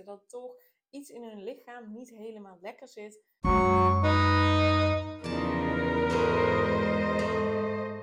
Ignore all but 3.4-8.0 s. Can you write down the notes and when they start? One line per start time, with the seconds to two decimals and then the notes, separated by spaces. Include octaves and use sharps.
3.45 F#2 F#3 G#3 C#6
4.04 D#4 B4
5.24 E2 C#3 F3 D#4 A#4 B4 D5 A5
6.10 G#2 A3 F#4 G#4 C5 D#5
7.19 A3